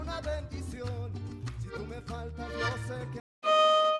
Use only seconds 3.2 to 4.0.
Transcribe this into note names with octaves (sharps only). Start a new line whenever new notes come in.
D#5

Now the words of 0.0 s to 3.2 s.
una bendición. Si tú me faltas, no sé qué